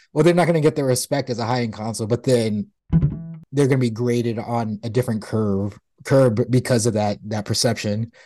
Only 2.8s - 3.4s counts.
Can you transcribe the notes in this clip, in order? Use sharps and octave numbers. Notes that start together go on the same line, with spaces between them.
E3
C#3
E3